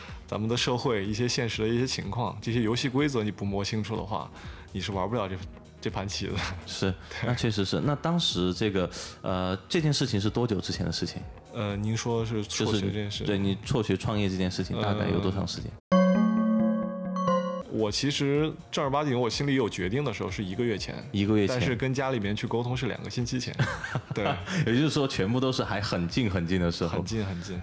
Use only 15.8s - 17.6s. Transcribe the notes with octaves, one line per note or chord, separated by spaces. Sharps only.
F#3 C#5 C#6
A3
A3
F#3
F#3
F#3
C#6
F#3 C5 C6